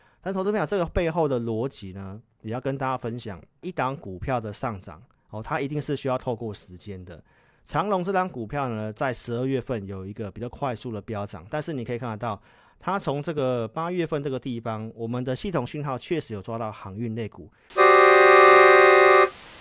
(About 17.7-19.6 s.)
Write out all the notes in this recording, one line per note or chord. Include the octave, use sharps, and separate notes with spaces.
F#4 G4 C5 D5 D#6